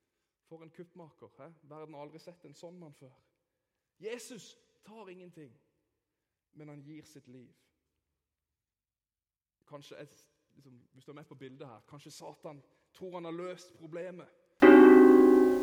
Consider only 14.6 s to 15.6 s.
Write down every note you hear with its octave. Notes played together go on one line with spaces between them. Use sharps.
C4 D4 D#4 F#4 G4 C#5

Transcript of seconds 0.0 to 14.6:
For en kuppmaker. He? Verden har aldri sett en sånn mann før. Jesus tar ingenting, men han gir sitt liv. Kanskje, liksom, Hvis du er med på bildet her, kanskje Satan tror han har løst problemet